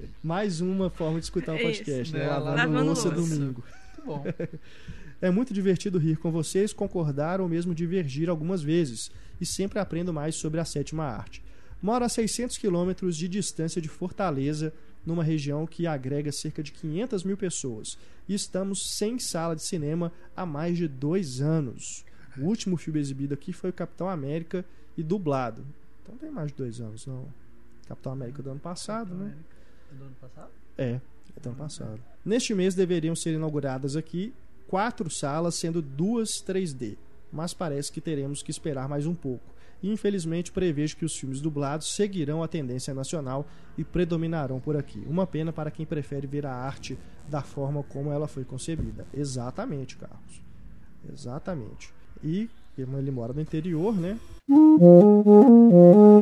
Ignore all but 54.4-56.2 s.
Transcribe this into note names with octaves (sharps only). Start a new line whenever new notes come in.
C#4
D#4
F3
G#3
G#3
C#4
A#3
F3
G#3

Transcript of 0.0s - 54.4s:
Mais uma forma de escutar o Isso, podcast, né? né? Lavando, Lavando louça, louça. domingo. Muito bom. É muito divertido rir com vocês, concordar ou mesmo divergir algumas vezes, e sempre aprendo mais sobre a sétima arte. Moro a 600 quilômetros de distância de Fortaleza, numa região que agrega cerca de 500 mil pessoas, e estamos sem sala de cinema há mais de dois anos. O último filme exibido aqui foi o Capitão América e dublado. Então tem mais de dois anos, não. Capitão América do ano passado, né? Do ano passado? É, é do ano passado. Neste mês deveriam ser inauguradas aqui quatro salas, sendo duas 3D, mas parece que teremos que esperar mais um pouco. E infelizmente prevejo que os filmes dublados seguirão a tendência nacional e predominarão por aqui. Uma pena para quem prefere ver a arte da forma como ela foi concebida. Exatamente, Carlos. Exatamente. E como ele mora no interior, né?